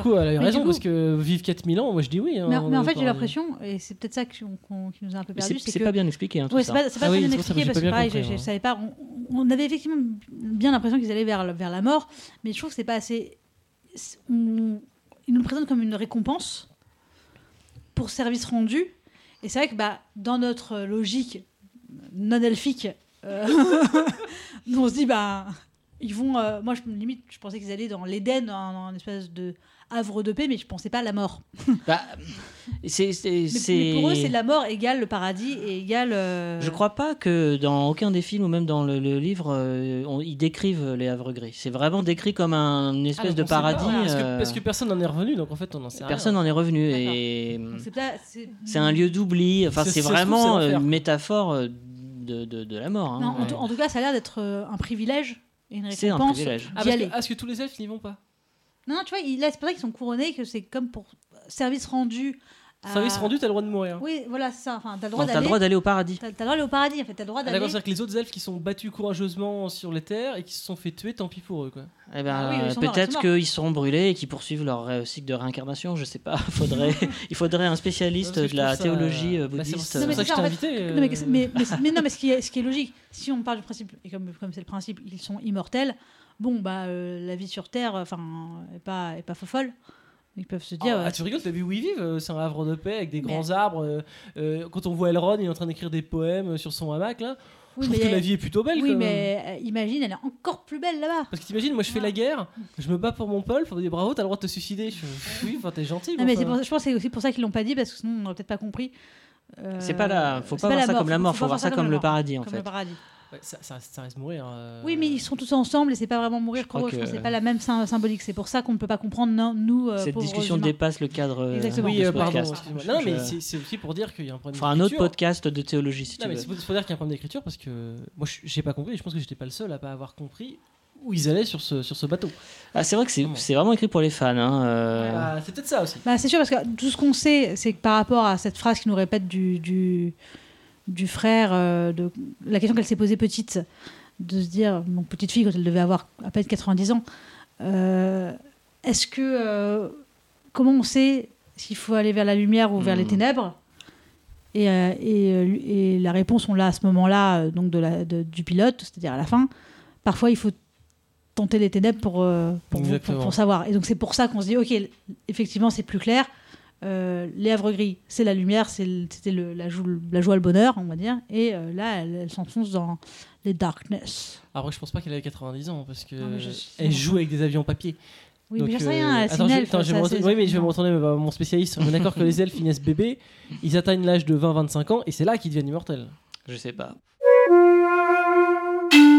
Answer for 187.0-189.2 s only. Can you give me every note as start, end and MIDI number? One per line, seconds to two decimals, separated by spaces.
187.22 187.46 71
187.22 187.46 73
187.47 188.92 65
188.92 189.16 62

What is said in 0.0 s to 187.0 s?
coup, elle a eu Mais raison coup- parce que vivre 4000 ans, moi je dis oui. hein, mais, en fait, j'ai l'impression, et c'est peut-être ça qui, nous a un peu perdu, c'est que. pas bien expliqué, hein, tout Ouais, c'est pas, Ah oui, bien expliqué parce que pareil, compris, je, je hein. savais pas. On, on avait effectivement bien l'impression qu'ils allaient vers, vers la mort, mais je trouve que c'est pas assez. on- ils nous le présentent comme une récompense pour service rendu. Et c'est vrai que bah, dans notre logique non elfique, euh, nous on se dit bah ils vont. euh, moi, je, limite, je pensais qu'ils allaient dans l'Éden, dans, une espèce de havre de paix, mais je pensais pas à la mort. Bah, c'est, c'est, Mais, pour eux, c'est la mort égale le paradis et égale. euh, Je crois pas que dans aucun des films ou même dans le, le livre, euh, on- ils décrivent les havres gris. C'est vraiment décrit comme un- une Ah, espèce donc de pas, paradis. voilà, parce, que, euh, parce que personne n'en est revenu, donc en fait, on en sait personne n'en est revenu. D'accord. Et donc c'est pas- c'est- c'est un lieu d'oubli. Enfin, c'est vraiment une métaphore euh, de, de, de la mort. hein. Non, en, Ouais. tout- en tout cas, ça a l'air d'être euh, un privilège et une C'est un récompense privilège. Ah, parce aller. que, parce que tous les elfes n'y vont pas. Non, tu vois, là, c'est pour ça qu'ils sont couronnés, que c'est comme pour service rendu. Service rendu, t'as le droit de mourir. Oui, voilà, c'est ça. Enfin, t'as le droit Non, T'as le d'aller. droit d'aller au paradis. T'as t'as le droit d'aller au paradis, en fait. T'as le droit Ah, d'aller. D'accord, c'est-à-dire que les autres elfes qui sont battus courageusement sur les terres et qui se sont fait tuer, tant pis pour eux, quoi. Eh ben, Ah oui, peut-être qu'ils seront brûlés et qu'ils poursuivent leur euh, cycle de réincarnation. Je sais pas. Faudrait, il faudrait un spécialiste de la ça- théologie euh, Bah, c'est pour bouddhiste. ça que je t'ai invité. Non, mais, euh, mais, mais, mais non, mais ce qui, est, ce qui est logique, si on parle du principe, et comme comme c'est le principe, ils sont immortels, bon, bah, euh, la vie sur Terre, enfin, est pas, est pas fofolle. Ils peuvent se dire. Ah, euh, tu rigoles, t'as vu où ils vivent euh, C'est un havre de paix avec des Mais- grands arbres. euh, euh, quand on voit Elrond, il est en train d'écrire des poèmes sur son hamac, là. oui, je trouve mais, que la vie est plutôt belle, oui, quand même. mais euh, imagine, elle est encore plus belle là-bas. Parce que t'imagines, moi je fais la guerre, je me bats pour mon peuple, on me dit bravo, t'as le droit de te suicider. Je oui, enfin t'es gentil. Non, mais enfin. pour- je pense que c'est aussi pour ça qu'ils l'ont pas dit, parce que sinon on n'aurait peut-être pas compris. Euh, C'est pas la, faut pas voir ça mort, comme la mort, faut voir ça comme le paradis en comme fait. le paradis. Ça, ça, reste- ça reste mourir. euh. Oui, mais ils sont tous ensemble et c'est pas vraiment mourir Je. Je que- pense que c'est pas la même sym- symbolique. C'est pour ça qu'on ne peut pas comprendre, non, nous, euh, Cette discussion humains. dépasse le cadre euh, Exactement. de Oui, ce euh, pardon. Non, mais Je- c'est aussi pour dire qu'il y a un On problème fera un autre d'écriture. podcast de théologie si tu Non, mais veux. c'est pour, faut dire qu'il y a un problème d'écriture parce que moi je- j'ai pas compris et je pense que j'étais pas le seul à pas avoir compris où ils allaient sur ce, sur ce bateau. Ah, c'est vrai que c'est Vraiment. c'est vraiment écrit pour les fans. hein, euh, Ah, c'est peut-être ça aussi. Bah, c'est sûr, parce que tout ce qu'on sait, c'est que par rapport à cette phrase qui nous répète du, du, du frère, euh, de, la question qu'elle s'est posée petite, de se dire, donc petite fille, quand elle devait avoir à peine 90 ans, euh, est-ce que. euh, comment on sait s'il faut aller vers la lumière ou vers Hmm. les ténèbres? Et, et, et la réponse, on l'a à ce moment-là, donc de la, de- du pilote, c'est-à-dire à la fin. Parfois, il faut tenter les ténèbres pour, pour, pour savoir. Et donc, c'est pour ça qu'on se dit, ok, effectivement, c'est plus clair. Euh, les havres gris, c'est la lumière, c'était la, la joie, le bonheur, on va dire. Et euh, là, elle, elle s'enfonce dans les darkness. Après, je pense pas qu'elle avait 90 ans parce que Non, mais je- elle joue avec des avions papier. Oui, Donc, mais sais euh, rien, c'est attends, une je, elfe, attends, je vais oui, mais je vais me retourner vers mon spécialiste. On est d'accord que les elfes finissent bébés, ils atteignent l'âge de 20-25 ans et c'est là qu'ils deviennent immortels. Je sais pas.